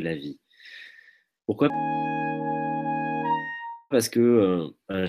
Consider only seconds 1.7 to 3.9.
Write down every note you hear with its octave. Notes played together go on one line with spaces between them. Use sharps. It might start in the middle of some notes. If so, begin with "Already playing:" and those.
Already playing: D#3 A#3 C#4 G#5
G#5
G#5
A#5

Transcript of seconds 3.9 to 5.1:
Parce que euh, un